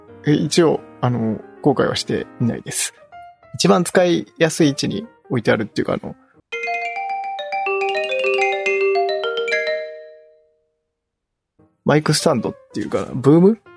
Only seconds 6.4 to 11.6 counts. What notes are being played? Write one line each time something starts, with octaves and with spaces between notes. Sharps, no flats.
A#4 C7 D#7
C7 D#7
F5
C7 D#7
F5 D7 F7
G5
G5
G5
D5
G5
G4
G5 D#7
F7
D#5 D#7
F7
C5 D#7
F7
G4 D#7
F7
G5 C7 D#7
D5
G4 C7 D#7
G4
F5
D#5
A#4
A#4
D7
D#5 G#6 C7
D#5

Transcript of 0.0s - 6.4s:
あ、一応、あの、後悔はしていないです。一番使いやすい位置に置いてあるっていうか、あの、